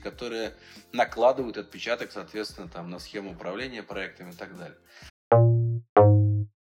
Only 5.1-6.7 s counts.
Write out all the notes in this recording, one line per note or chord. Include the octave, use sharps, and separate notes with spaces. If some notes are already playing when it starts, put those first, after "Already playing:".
A#2
G#2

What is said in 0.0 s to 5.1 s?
которые накладывают отпечаток, соответственно, там, на схему управления проектами и так далее.